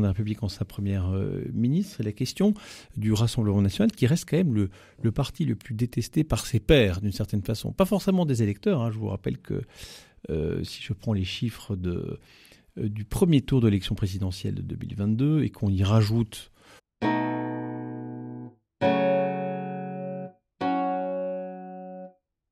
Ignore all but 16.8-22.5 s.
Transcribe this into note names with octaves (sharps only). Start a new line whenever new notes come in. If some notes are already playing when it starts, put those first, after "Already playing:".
B2 A3 D#4 A4
C#3 F#3 A3
F#3 C#4 F#4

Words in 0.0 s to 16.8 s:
la République en sa première euh, ministre, la question du Rassemblement national qui reste quand même le, le parti le plus détesté par ses pairs d'une certaine façon. Pas forcément des électeurs, hein. je vous rappelle que euh, si je prends les chiffres de, euh, du premier tour de l'élection présidentielle de 2022 et qu'on y rajoute